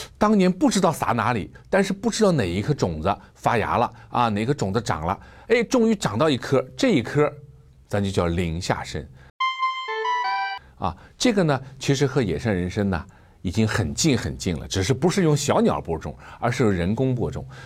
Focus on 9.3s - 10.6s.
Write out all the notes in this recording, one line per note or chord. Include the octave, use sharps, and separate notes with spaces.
C6
C6
A4
B5
G5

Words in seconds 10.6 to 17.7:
啊，这个呢，其实和野生人参呢已经很近很近了，只是不是用小鸟播种，而是用人工播种，